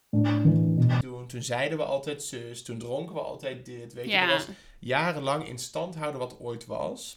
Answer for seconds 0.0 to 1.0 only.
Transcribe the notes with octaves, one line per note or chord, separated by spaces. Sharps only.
A2 D4
E3
B2